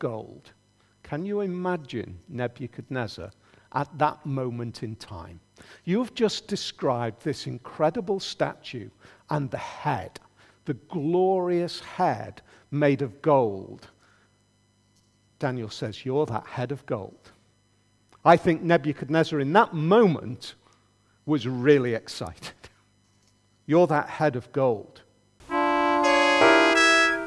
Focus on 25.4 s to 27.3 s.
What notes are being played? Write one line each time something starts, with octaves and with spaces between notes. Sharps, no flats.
D4 E4 F4
G#4 C#5
E4 G4 A#4
E5 G#6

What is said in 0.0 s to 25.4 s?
gold. Can you imagine Nebuchadnezzar at that moment in time? You've just described this incredible statue and the head, the glorious head made of gold. Daniel says, You're that head of gold. I think Nebuchadnezzar in that moment was really excited. You're that head of gold.